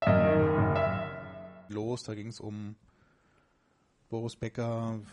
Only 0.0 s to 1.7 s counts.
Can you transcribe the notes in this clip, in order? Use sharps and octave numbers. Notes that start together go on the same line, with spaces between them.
E5
F#2 D#5
D#3
F#1
F#2
E5